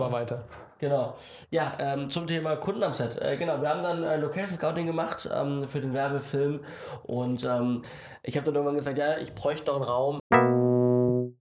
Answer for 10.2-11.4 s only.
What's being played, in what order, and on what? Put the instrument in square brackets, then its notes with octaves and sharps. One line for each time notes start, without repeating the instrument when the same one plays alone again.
[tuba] B2 [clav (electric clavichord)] A#3 B3 E5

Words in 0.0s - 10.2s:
aber weiter. Genau. Ja, ähm, zum Thema Kunden am Set. Äh, genau, wir haben dann äh, Location Scouting gemacht ähm, für den Werbefilm und ähm, ich habe dann irgendwann gesagt, ja, ich bräuchte noch einen Raum.